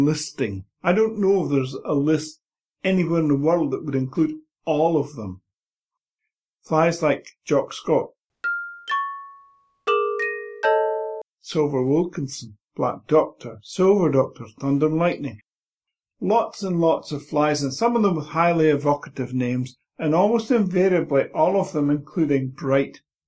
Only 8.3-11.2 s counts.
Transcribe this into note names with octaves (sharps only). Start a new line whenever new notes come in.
F6
C#6 A6 G7
G#4 A#4 D6 E7 F#7
A#6 D#7
A4 C#5 D#5 A5 G6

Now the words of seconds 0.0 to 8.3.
listing. I don't know if there's a list anywhere in the world that would include all of them. Flies like Jock Scott,